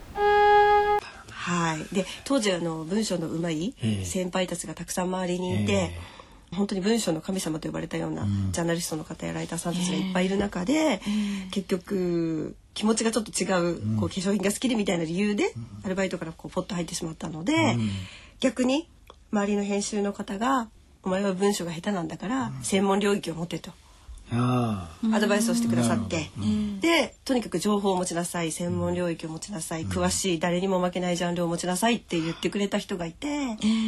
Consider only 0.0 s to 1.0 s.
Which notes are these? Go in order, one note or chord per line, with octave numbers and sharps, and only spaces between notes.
G#4